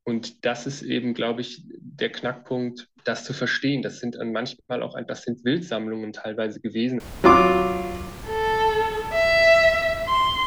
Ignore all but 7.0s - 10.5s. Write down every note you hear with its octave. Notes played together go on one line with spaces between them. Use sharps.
F#3 F4 D6
A4
E5
C6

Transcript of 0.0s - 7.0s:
Und das ist eben, glaube ich, der Knackpunkt, das zu verstehen. Das sind dann manchmal auch, das sind Wildsammlungen teilweise gewesen.